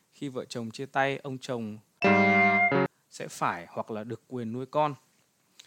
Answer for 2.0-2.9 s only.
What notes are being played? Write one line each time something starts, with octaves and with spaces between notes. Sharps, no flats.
G#2 G3 F5 E7
C#3 F#3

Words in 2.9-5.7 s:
sẽ phải hoặc là được quyền nuôi con–